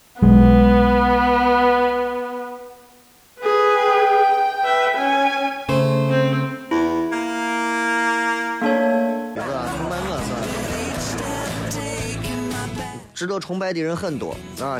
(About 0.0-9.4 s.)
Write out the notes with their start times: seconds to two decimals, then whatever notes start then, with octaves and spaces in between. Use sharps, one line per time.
0.22 B1 G#3 B3
3.40 G#4 B4
3.77 G5
4.63 B4 E5
4.97 C#4 G#5
5.69 C#3 A3 C5
6.09 C4
6.71 E2 E4
7.12 A#3
8.62 A3 A#3 D4 C#5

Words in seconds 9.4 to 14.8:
是吧？崇拜我是？值得崇拜的人很多啊！